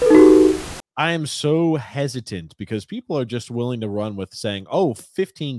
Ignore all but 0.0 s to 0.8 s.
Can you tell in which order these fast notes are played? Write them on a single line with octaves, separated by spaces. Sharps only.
B4 A4 D#4 F#4 G4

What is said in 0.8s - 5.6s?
I am so hesitant because people are just willing to run with saying, "Oh, 15